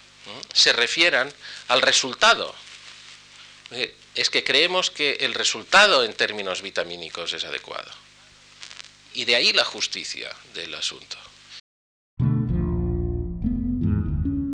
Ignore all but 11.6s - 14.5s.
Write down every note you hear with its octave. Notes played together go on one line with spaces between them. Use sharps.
B2 D3 G3 A3
D#1 A#1 F3
F1 A3 B3
D#2 G#2 E3
F1 D2
C#4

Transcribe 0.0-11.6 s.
se refieran al resultado. Es que creemos que el resultado en términos vitamínicos es adecuado. Y de ahí la justicia del asunto.